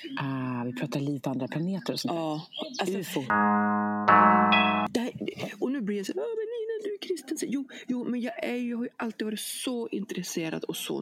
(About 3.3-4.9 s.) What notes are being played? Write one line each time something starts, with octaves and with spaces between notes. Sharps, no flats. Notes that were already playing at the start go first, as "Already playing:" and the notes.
Already playing: G#2 G#3
G#2 F#3 A3
E5 G#5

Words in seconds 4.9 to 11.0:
här, och nu blir jag så här, "Ja, men Nina du är kristen. Så, Jo, jo, men jag, är, jag har ju alltid varit så intresserad och så